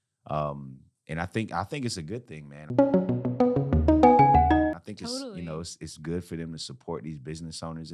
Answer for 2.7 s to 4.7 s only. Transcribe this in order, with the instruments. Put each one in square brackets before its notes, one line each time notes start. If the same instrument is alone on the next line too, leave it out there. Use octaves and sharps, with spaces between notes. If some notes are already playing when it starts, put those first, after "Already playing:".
Already playing: [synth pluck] B2
C#4
F#3
B2
B2
B3
C#3
D#2
D#4
[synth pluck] B3 [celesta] G#5
[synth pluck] C#3 [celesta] G#5
[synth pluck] D#2 [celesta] F#5
[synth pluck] D#4 [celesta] D#5